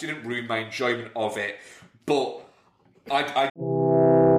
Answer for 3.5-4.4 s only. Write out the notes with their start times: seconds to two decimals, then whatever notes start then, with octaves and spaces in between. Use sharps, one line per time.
3.59 C3 E3